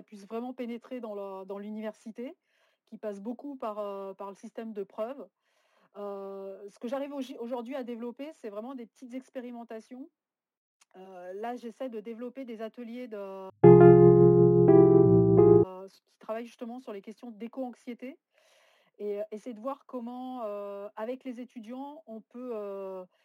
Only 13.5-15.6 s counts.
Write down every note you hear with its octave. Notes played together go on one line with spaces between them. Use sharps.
C2 C3 F3 F4 G#4
F4
E4 G4
C2 A#2 F3
F4 G#4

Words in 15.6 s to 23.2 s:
qui travaillent justement sur les questions d'éco-anxiété et euh, essayer de voir comment, avec les étudiants, on peut